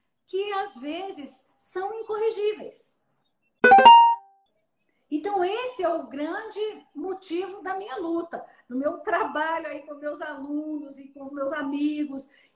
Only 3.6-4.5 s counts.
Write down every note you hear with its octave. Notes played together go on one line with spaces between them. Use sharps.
B4
G5
C5
A#5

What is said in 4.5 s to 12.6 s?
Então, esse é o grande motivo da minha luta, no meu trabalho aí com meus alunos e com meus amigos,